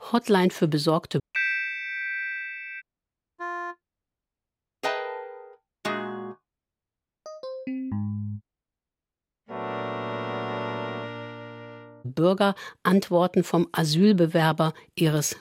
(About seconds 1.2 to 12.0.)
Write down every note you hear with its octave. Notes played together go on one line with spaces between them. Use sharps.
G6 B6 C#7 D7 E7
F4
G#4 A#4 B4 D#5 G5 A5
A#2 G#3 F#4 G#4
D#5
C5
C4
G#2
A#2 F#3 A3 B3 D4 A#4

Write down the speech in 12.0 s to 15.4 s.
Bürger Antworten vom Asylbewerber ihres